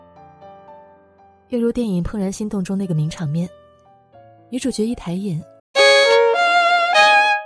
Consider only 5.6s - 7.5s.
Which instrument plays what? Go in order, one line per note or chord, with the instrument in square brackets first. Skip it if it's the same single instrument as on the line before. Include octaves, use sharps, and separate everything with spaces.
[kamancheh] G#4 [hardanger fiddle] C#5
[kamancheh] A#4
F5
[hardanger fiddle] D#5 [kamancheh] G#5